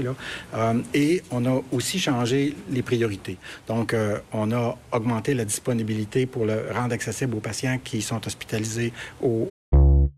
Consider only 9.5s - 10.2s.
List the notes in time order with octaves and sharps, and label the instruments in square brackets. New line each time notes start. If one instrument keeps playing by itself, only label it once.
[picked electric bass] C#2